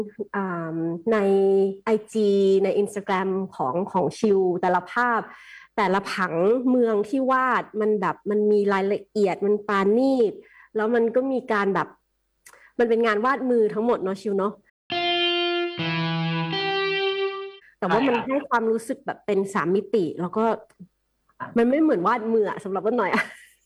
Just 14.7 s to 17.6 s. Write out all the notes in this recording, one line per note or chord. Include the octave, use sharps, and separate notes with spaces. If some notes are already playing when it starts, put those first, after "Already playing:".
F4
E3
G4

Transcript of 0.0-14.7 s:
อ่าใน IG ใน Instagram ของของชิวแต่ละภาพ แต่ละผังเมืองที่วาดมันแบบมันมีรายละเอียดมันปาณีตแล้วมันก็มีการแบบมันเป็นงานวาดมือทั้งหมดเนาะชิวเนาะ